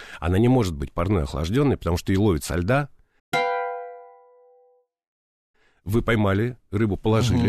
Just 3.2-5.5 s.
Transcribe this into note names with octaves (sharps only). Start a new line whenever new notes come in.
B4 F5 G5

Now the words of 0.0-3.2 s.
Она не может быть парной, охлажденной, потому что ее ловит со льда,